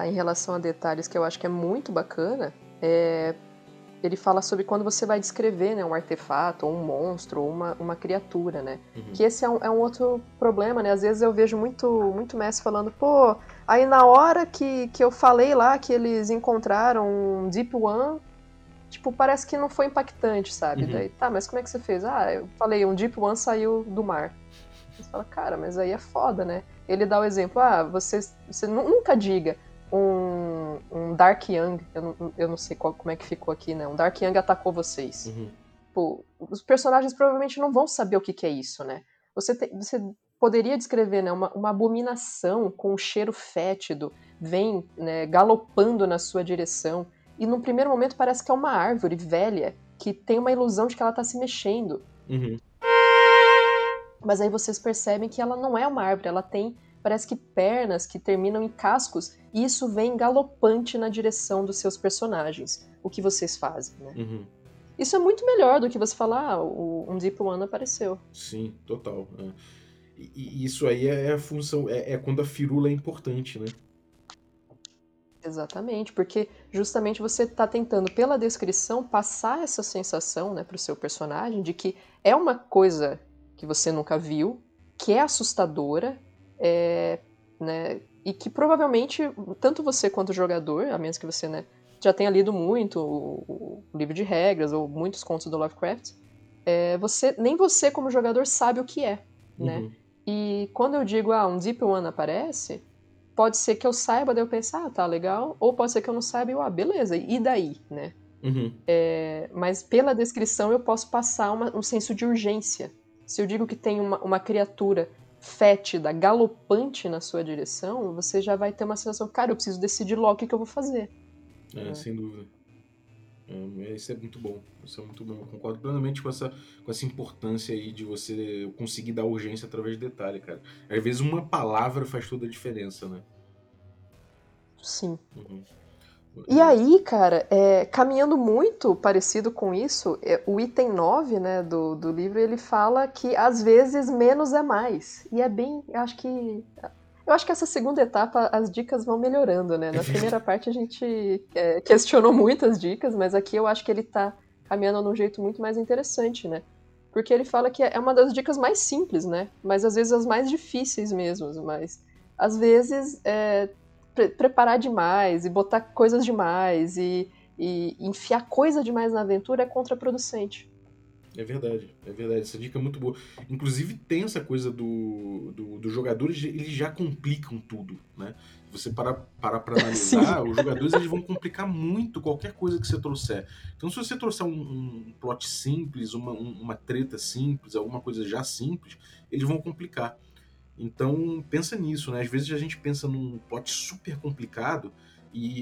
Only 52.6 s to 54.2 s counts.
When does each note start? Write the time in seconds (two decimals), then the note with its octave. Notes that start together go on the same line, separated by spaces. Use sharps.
52.85 A#4 C5